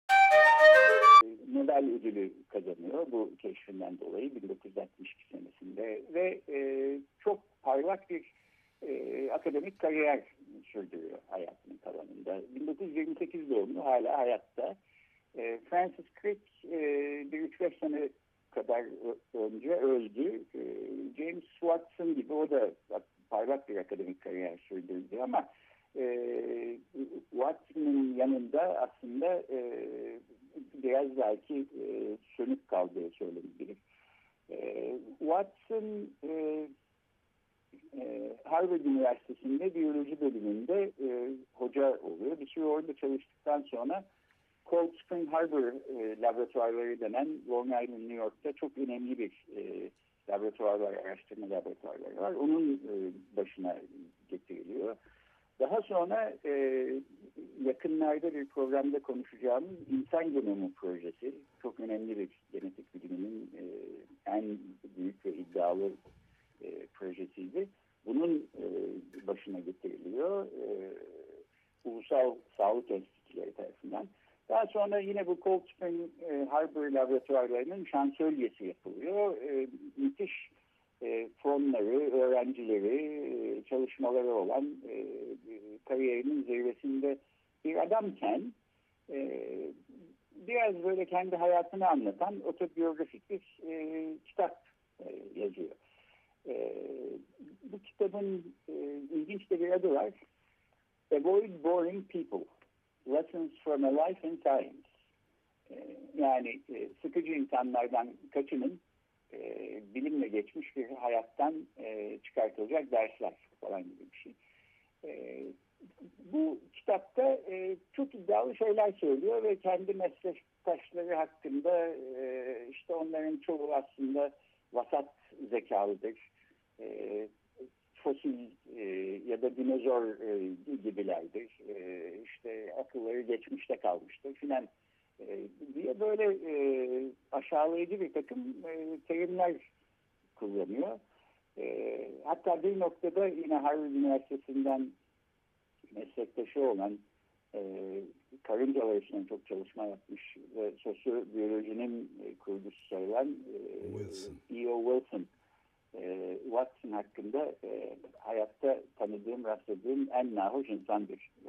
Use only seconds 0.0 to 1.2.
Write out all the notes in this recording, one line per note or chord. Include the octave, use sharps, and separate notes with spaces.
G5
D#5
A#5
D#5
C5
A4
D6